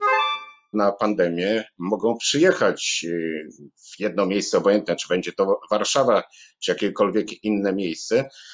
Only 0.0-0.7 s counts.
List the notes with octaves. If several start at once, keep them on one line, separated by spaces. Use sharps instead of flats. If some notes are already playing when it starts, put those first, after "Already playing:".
G#4
C5
A5
D6